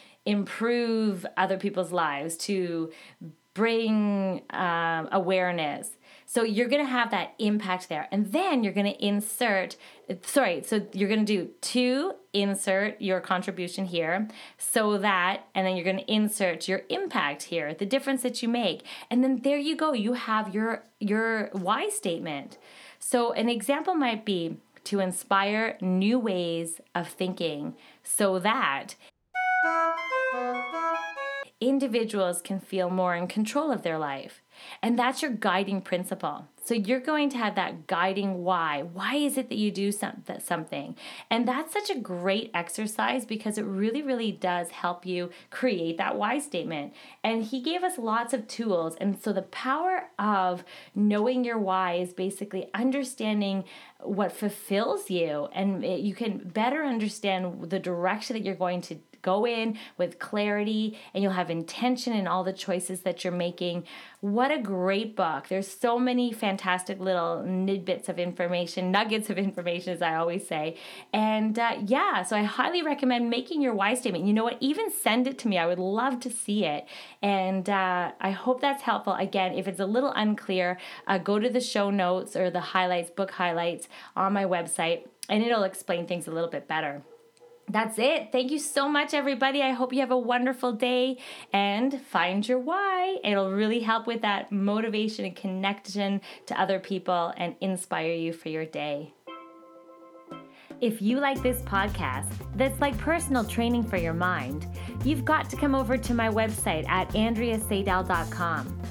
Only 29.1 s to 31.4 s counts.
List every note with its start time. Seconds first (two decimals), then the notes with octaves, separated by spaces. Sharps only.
29.35 F#5
29.64 E4
29.97 C6
30.11 C5
30.33 B3
30.54 C#6
30.72 E4
30.94 G#5
31.17 C#5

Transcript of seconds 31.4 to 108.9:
individuals can feel more in control of their life. And that's your guiding principle. So you're going to have that guiding why. Why is it that you do some something? And that's such a great exercise because it really, really does help you create that why statement. And he gave us lots of tools. And so the power of knowing your why is basically understanding what fulfills you and you can better understand the direction that you're going to go in with clarity and you'll have intention in all the choices that you're making. What a great book. There's so many fantastic little nidbits of information, nuggets of information, as I always say. And uh, yeah, so I highly recommend making your why statement. You know what? Even send it to me. I would love to see it. And uh, I hope that's helpful. Again, if it's a little unclear, uh, go to the show notes or the highlights, book highlights on my website, and it'll explain things a little bit better. That's it. Thank you so much, everybody. I hope you have a wonderful day and find your why. It'll really help with that motivation and connection to other people and inspire you for your day. If you like this podcast, that's like personal training for your mind, you've got to come over to my website at andreaseidel.com,